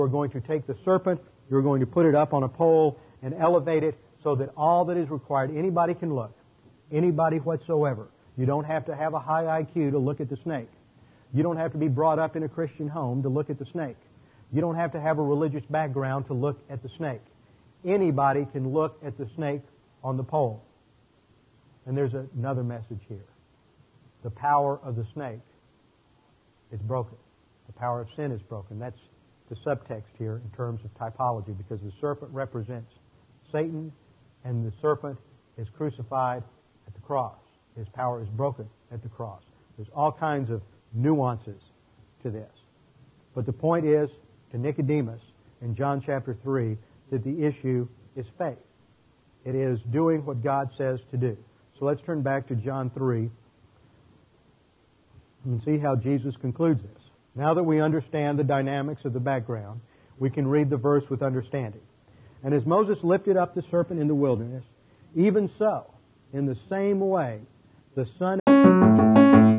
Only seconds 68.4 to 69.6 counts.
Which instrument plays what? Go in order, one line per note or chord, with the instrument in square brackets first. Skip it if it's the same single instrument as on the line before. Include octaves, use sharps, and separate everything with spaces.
[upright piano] C#4
F#3
A2
A2
C#4
A2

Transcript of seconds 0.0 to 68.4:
are going to take the serpent, you're going to put it up on a pole and elevate it so that all that is required, anybody can look. Anybody whatsoever. You don't have to have a high IQ to look at the snake. You don't have to be brought up in a Christian home to look at the snake. You don't have to have a religious background to look at the snake. Anybody can look at the snake on the pole. And there's another message here. The power of the snake is broken. The power of sin is broken. That's the subtext here in terms of typology because the serpent represents Satan and the serpent is crucified at the cross. His power is broken at the cross. There's all kinds of nuances to this. But the point is, to Nicodemus in John chapter 3, that the issue is faith. It is doing what God says to do. So let's turn back to John 3 and see how Jesus concludes this. Now that we understand the dynamics of the background, we can read the verse with understanding. And as Moses lifted up the serpent in the wilderness, even so, in the same way, the Son